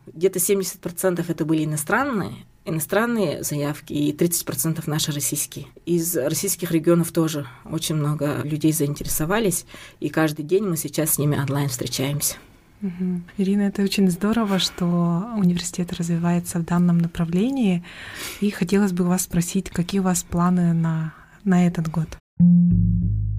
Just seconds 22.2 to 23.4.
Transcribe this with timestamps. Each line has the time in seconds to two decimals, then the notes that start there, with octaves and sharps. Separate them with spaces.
22.40 F3
22.71 G#1
23.01 G#1